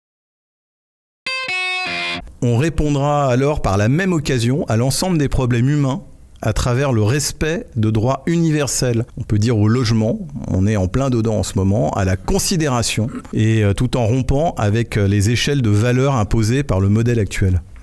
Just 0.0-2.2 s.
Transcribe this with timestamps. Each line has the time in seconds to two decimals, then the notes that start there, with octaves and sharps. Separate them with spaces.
1.27 C5
1.49 F#4
1.87 F2 F4